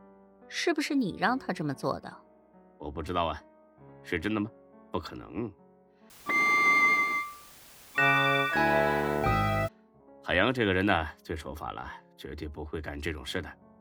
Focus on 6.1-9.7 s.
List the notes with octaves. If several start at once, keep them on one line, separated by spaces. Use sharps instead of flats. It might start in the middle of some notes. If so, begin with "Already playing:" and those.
D6 C7
C#3 D6 F#6 A#6 E7
D2 E4 G#5 G#6
G#1 E5 G5 D#6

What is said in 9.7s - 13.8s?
海洋这个人呢，最守法了，绝对不会干这种事的。